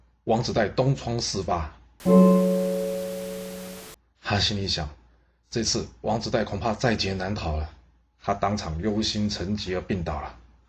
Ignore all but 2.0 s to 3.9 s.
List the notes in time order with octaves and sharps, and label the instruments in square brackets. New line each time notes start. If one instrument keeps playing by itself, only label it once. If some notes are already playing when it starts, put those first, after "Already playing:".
[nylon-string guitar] F#3 F4 A4 C5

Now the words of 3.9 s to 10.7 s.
他心里想，这次王子带恐怕在劫难逃了。他当场忧心成疾而病倒了。